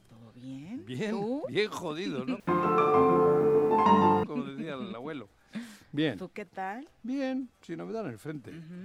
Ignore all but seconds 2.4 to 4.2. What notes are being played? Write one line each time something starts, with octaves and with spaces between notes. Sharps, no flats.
F3 C6
A3 E6
D3 D6
F2 C6
F3
D3
A3
A3
A3 A5
C6
G2 A#5
F3 A5